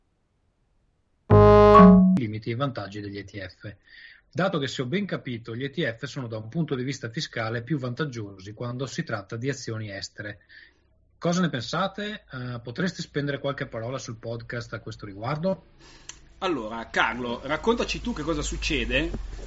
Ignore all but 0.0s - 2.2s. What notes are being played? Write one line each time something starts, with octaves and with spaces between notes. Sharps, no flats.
G#1 G#3
F#3 C#6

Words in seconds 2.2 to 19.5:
limiti e i vantaggi degli ETF. Dato che se ho ben capito, gli ETF sono da un punto di vista fiscale più vantaggiosi quando si tratta di azioni estere. Cosa ne pensate? Uh, potreste spendere qualche parola sul podcast a questo riguardo? Allora, Carlo, raccontaci tu che cosa succede